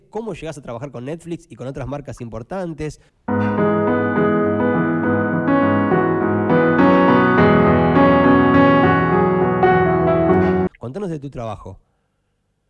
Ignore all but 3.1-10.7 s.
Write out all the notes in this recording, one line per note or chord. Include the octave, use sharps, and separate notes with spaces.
G#2 B3
B3
E3 G#3
G#2 B3
E3 G#3
G#2
B3
E3
G#2 B3
E3
C#4
G#2
E3 F#4
G#2
E3 B3
F#3 C#4
B2 B3
E2 G#3
E2
F#3 C#4
B2 C#4
E2 C#4
E2 F#4
F#3 G#4
B2 F#4
F#4
E2
E4
E2
E4
F#2 F#4